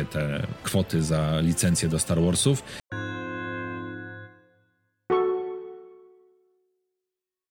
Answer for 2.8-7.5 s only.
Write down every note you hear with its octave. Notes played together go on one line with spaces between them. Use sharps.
F2 G#2 C5 F#6 G#6
F#4 A4 C#6